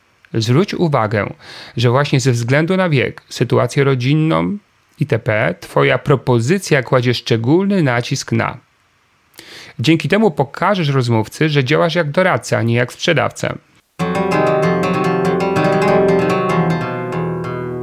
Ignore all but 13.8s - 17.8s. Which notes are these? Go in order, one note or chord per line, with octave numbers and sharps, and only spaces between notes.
F2 F#3
G3
C3 D#3 G#3
F#3
F2 F3
F#3
C3 D#3
F3
F2 F#3
G3
C3 D#3 F#3
G3
F#3
G#3
F2 G3
F3
C3 D#3
F#3
E2 F3
F3
B2
E2
B2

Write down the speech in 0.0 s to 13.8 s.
Zwróć uwagę, że właśnie ze względu na wiek, sytuację rodzinną itp., Twoja propozycja kładzie szczególny nacisk na Dzięki temu pokażesz rozmówcy, że działasz jak doradca, a nie jak sprzedawca.